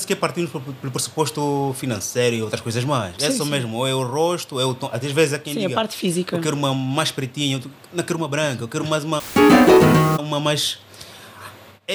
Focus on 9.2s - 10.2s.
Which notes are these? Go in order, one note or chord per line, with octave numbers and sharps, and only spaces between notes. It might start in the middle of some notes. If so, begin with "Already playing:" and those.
C#4 D4 G#4
B3 C4 D#4 C#5 D5 F5
E4 F#4 A4 D5 D#5
A2 D#3 B3
D#3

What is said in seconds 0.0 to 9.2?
sequer partimos pelo pressuposto financeiro e outras coisas mais. é Sim, só sim. mesmo, ou é o rosto, ou é o tom. Às vezes há quem Sim, a diga. parte física. Eu quero uma mais pretinha, eu não quero uma branca, eu quero mais uma,